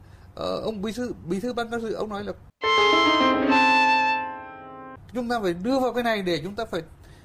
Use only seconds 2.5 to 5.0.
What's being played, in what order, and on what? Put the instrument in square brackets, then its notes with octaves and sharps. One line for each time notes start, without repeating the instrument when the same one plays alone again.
[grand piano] A4 [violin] C6
[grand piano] G#4
E4
D#4
C4
C4
C#4
[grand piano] C4 [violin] A5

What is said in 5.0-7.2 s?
chúng ta phải đưa vào cái này để chúng ta phải